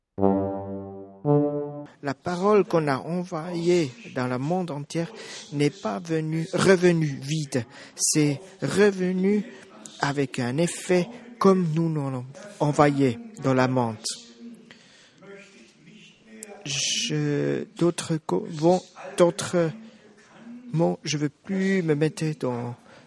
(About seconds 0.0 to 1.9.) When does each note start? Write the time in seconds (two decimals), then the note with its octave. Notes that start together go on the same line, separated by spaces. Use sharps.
0.19 G2
1.25 D3